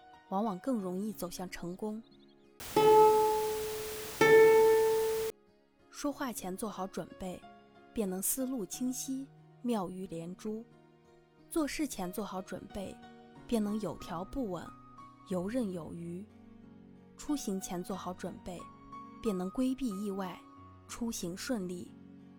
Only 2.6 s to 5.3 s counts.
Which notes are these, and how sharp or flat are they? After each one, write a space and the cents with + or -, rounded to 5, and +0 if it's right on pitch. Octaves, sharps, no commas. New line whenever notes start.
A4 -30
A4 +15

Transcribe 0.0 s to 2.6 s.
往往更容易走向成功。